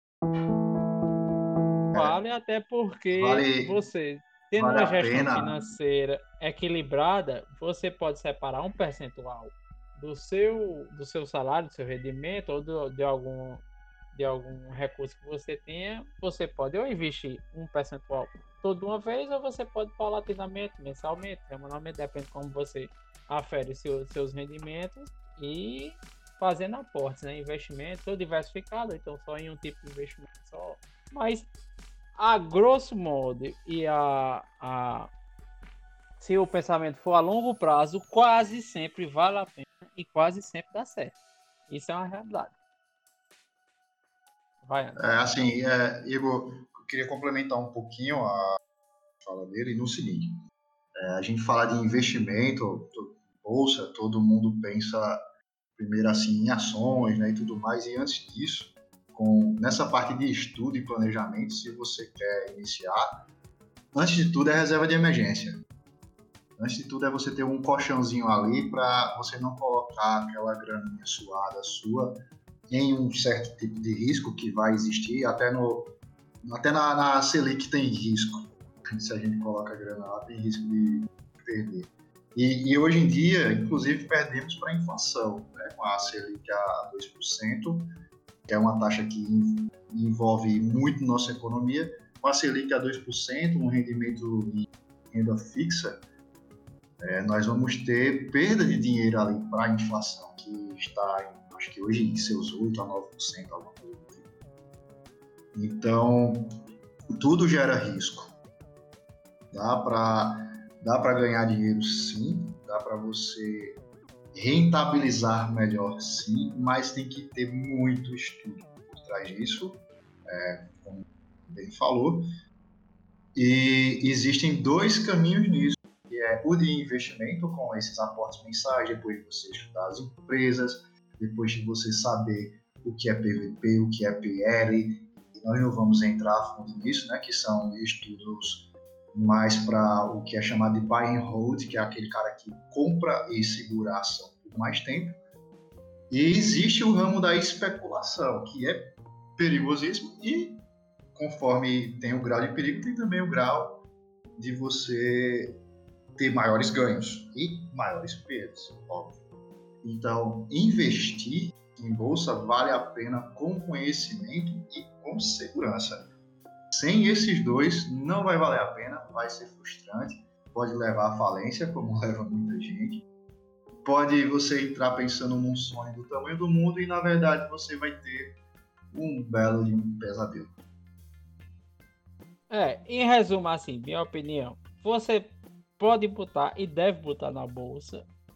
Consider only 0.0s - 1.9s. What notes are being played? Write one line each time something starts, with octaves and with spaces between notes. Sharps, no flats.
E3
A3
E4
E3
E4
E3